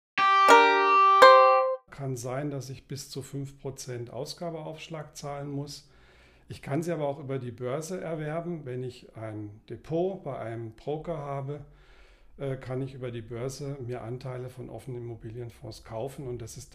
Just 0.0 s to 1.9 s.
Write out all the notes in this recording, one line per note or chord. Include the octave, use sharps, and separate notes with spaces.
G4
D4 A#4
C5